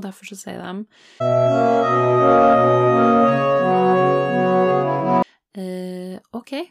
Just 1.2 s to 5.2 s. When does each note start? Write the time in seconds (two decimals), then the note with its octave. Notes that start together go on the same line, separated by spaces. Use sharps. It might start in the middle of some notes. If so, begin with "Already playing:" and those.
Already playing: B2 E5
1.46 A#3 C#4
1.81 B2 D#5
2.17 A#3 C#4
2.52 B2
2.87 A#3 C#4
3.22 C#3 C#5
3.57 F#3 B3
3.93 C#3
4.28 F#3 B3
4.64 C#3 G#4
4.82 E4
4.98 F#3 B3 E4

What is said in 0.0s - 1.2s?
derfor så sier de